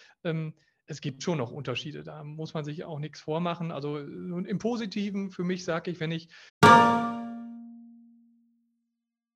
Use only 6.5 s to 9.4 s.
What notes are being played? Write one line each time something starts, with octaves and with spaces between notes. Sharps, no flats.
A#3 D5